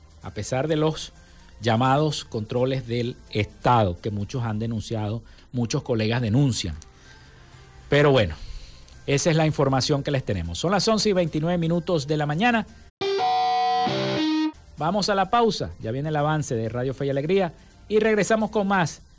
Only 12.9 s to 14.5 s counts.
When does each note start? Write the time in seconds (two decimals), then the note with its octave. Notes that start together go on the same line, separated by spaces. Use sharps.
13.02 G4
13.18 A#4 F#5
13.88 G3 E4
14.17 D#4